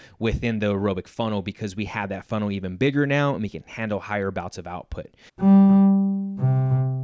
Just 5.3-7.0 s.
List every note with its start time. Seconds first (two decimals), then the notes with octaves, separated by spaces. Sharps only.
5.40 G3
6.39 C3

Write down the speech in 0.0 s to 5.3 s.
within the aerobic funnel because we have that funnel even bigger now and we can handle higher bouts of output.